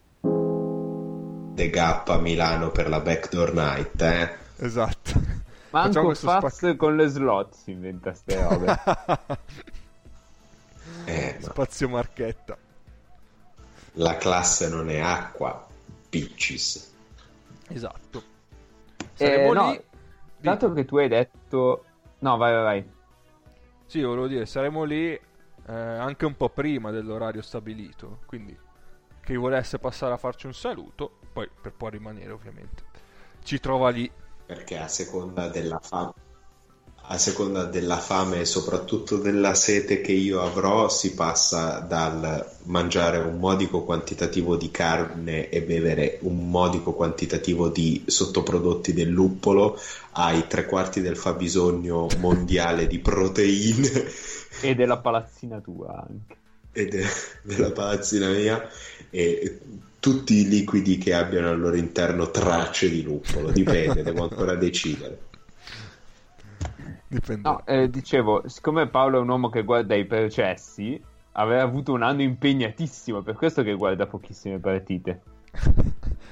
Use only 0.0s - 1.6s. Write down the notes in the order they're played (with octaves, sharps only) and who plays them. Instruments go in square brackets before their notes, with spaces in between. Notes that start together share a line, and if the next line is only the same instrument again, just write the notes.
[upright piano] E3 G#3 C4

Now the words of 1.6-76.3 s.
the Gap a Milano per la Backdoor Night, eh? Esatto. Manco questo Faz spac- con le slot si inventa ste robe. Eh, ma Spazio marchetta. la classe non è acqua, bitches. Esatto. Eh, Saremo no, lì. dato che tu hai detto... No, vai, vai, vai. Sì, volevo dire, saremo lì eh, anche un po' prima dell'orario stabilito. Quindi, chi volesse passare a farci un saluto, poi per poi rimanere ovviamente, ci trova lì. Perché a seconda della fame, a seconda della fame e soprattutto della sete che io avrò, si passa dal mangiare un modico quantitativo di carne e bevere un modico quantitativo di sottoprodotti del luppolo ai tre quarti del fabbisogno mondiale di proteine E della palazzina tua anche. e de- della palazzina mia e tutti i liquidi che abbiano al loro interno tracce di luppolo, dipende, devo ancora decidere. Dipende. No, eh, dicevo, siccome Paolo è un uomo che guarda i processi, aveva avuto un anno impegnatissimo, per questo che guarda pochissime partite.